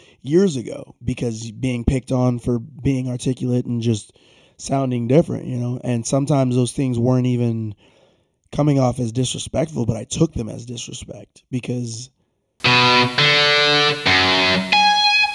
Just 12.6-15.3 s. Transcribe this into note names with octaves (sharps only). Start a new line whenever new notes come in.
B2
D3
F#2
G#5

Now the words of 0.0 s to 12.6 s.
years ago because being picked on for being articulate and just sounding different, you know. And sometimes those things weren't even coming off as disrespectful, but I took them as disrespect because